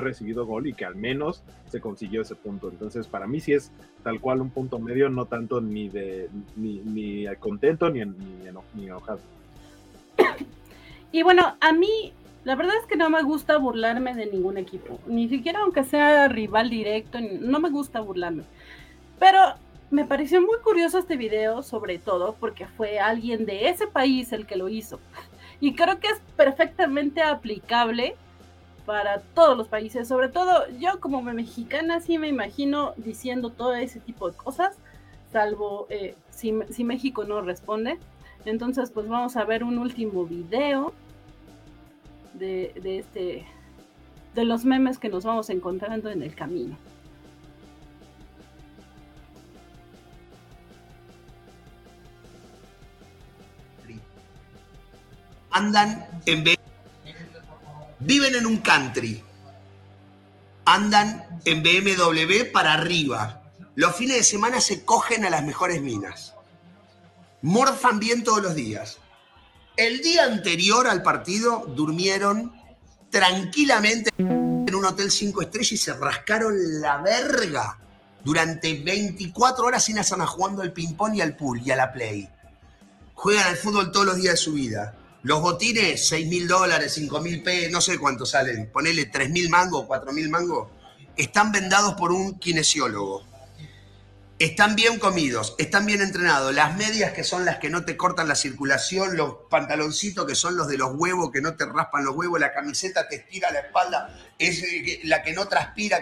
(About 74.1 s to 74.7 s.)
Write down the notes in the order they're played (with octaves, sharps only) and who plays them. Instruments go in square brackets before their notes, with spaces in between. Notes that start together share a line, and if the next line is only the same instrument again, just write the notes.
[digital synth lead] F#3
[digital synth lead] E3 [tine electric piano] B3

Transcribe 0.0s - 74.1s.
recibido gol y que al menos se consiguió ese punto. Entonces para mí sí es tal cual un punto medio, no tanto ni de ni, ni contento ni, ni, eno, ni enojado. Y bueno, a mí la verdad es que no me gusta burlarme de ningún equipo, ni siquiera aunque sea rival directo, no me gusta burlarme. Pero me pareció muy curioso este video, sobre todo porque fue alguien de ese país el que lo hizo. Y creo que es perfectamente aplicable para todos los países. Sobre todo, yo como mexicana sí me imagino diciendo todo ese tipo de cosas, salvo eh, si, si México no responde. Entonces, pues vamos a ver un último video de, de este de los memes que nos vamos encontrando en el camino. Andan en viven en un country, andan en BMW para arriba, los fines de semana se cogen a las mejores minas. Morfan bien todos los días. El día anterior al partido durmieron tranquilamente